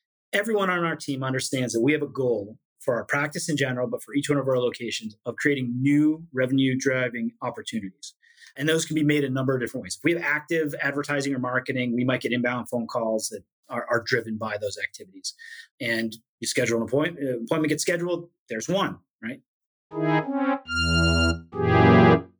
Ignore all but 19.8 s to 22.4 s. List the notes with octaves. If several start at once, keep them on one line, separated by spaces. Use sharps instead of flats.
D#3 D#4 E4 G#4
C4 C#4
E2 F6
F#2 A#2 E3 G4 G#4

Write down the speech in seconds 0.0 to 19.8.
everyone on our team understands that we have a goal for our practice in general, but for each one of our locations of creating new revenue driving opportunities. And those can be made a number of different ways. If we have active advertising or marketing, we might get inbound phone calls that are, are driven by those activities. And you schedule an appointment, uh, appointment gets scheduled, there's one, right?